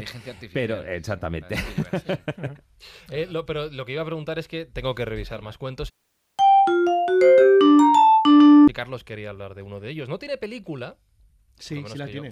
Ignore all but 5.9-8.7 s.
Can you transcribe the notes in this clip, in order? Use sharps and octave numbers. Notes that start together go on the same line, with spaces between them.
G5
F4
F5
F#4
C5
G4
D4
A#5
A5
D4
D4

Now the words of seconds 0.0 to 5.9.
Inteligencia artificial. Pero, exactamente. Eh, lo- pero lo que iba a preguntar es que tengo que revisar más cuentos